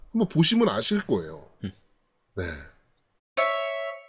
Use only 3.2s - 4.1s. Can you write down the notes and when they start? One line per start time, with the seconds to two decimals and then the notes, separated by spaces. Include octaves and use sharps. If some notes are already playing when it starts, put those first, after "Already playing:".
3.37 C#5 E5